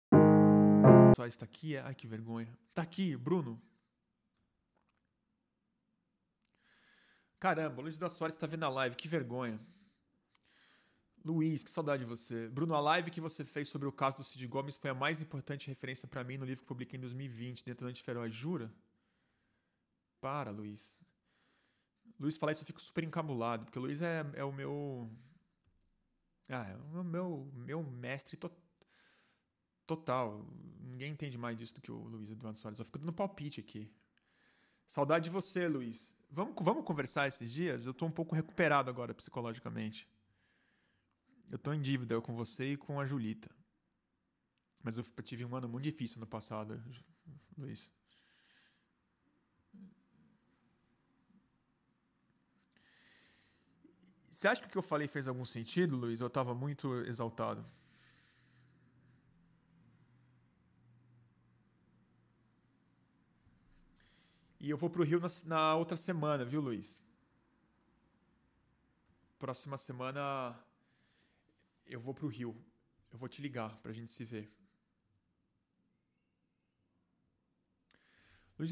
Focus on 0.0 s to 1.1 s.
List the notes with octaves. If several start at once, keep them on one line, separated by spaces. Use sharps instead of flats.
G#2 D#3 G#3
C3 F3 G#3